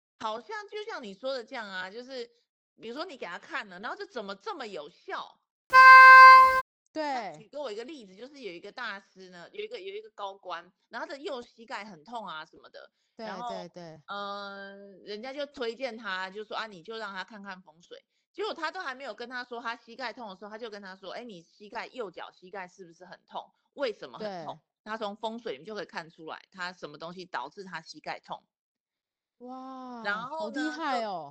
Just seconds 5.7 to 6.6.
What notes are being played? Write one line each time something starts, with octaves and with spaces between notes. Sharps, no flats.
C5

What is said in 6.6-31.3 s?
对，举给我一个例子，就是有一个大师呢，有一个有一个高官，然后他的右膝盖很痛啊什么的，对对对，嗯、呃，人家就推荐他，就说啊，你就让他看看风水。结果他都还没有跟他说他膝盖痛的时候，他就跟他说，哎，你膝盖右脚膝盖是不是很痛？为什么很痛？他从风水里面就可以看出来，他什么东西导致他膝盖痛。哇，然后好厉害哦！